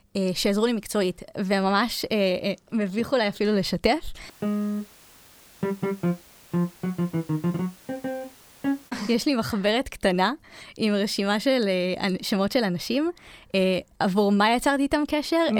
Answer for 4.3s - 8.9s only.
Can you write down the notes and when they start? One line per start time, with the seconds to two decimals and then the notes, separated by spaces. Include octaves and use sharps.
4.42 G#3
5.63 G3
5.83 G3
6.03 F3
6.54 F3
6.83 F#3
6.98 F3
7.14 E3
7.29 D#3
7.44 F3
7.54 F3
7.59 F#3
7.89 C4
8.04 C4
8.64 C#4